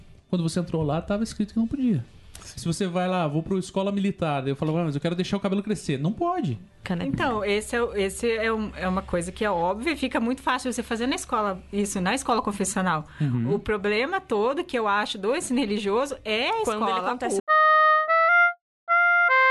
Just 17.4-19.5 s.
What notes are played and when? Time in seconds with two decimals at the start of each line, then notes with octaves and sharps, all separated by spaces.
17.49 D#5
18.09 E5
18.29 F5
18.90 F5
19.29 C5